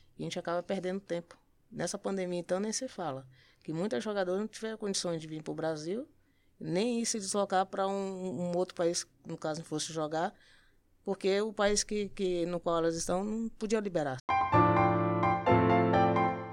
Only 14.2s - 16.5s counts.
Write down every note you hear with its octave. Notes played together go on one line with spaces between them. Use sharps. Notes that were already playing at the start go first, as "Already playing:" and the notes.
G5 C6
C6
A2 F3 D4 A5 D6
G5 C6
G5 C6
A2 F3 A3 C4 F5 A5
F5 A5
D5 G5
G5 C6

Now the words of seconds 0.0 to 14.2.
E a gente acaba perdendo tempo. Nessa pandemia, então, nem se fala. Que muitas jogadoras não tiveram condições de vir para o Brasil, nem ir se deslocar para um, um outro país, no caso, não fosse jogar, porque o país que, que, no qual elas estão não podia liberar.